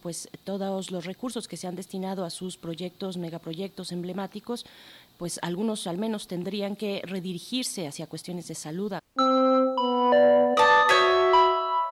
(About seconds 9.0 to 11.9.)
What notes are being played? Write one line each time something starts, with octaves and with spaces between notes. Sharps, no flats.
C4 E6
B3 B5
D5
B4 D5 A5 D#6
F#4 C#5 D#5 E5
B5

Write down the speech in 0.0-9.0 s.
pues, todos los recursos que se han destinado a sus proyectos, megaproyectos emblemáticos, pues algunos al menos tendrían que redirigirse hacia cuestiones de salud,